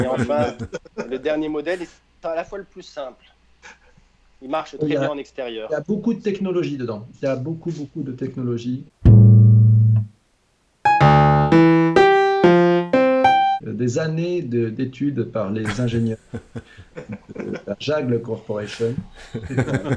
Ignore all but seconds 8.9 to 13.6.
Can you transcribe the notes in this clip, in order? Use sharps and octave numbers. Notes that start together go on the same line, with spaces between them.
A2 G3
G#5
D2
E3
G4
F3
C4
G5